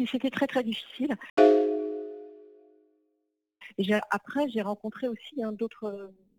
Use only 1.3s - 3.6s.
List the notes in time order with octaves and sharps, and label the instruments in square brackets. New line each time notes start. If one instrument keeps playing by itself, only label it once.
[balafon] D#4 F#4 G#4 C5 E5 F5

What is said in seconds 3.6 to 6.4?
Et après j'ai rencontré aussi hein, d'autres euh,